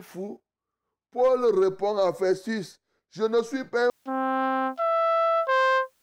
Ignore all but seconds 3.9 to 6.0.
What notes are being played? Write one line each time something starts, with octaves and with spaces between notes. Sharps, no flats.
C4
E5
C5